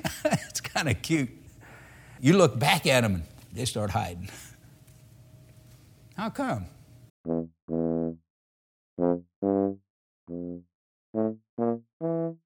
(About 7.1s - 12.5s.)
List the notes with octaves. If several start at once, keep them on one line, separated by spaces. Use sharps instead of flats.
E2
E2
F2
G2
F2
A2
A#2
E3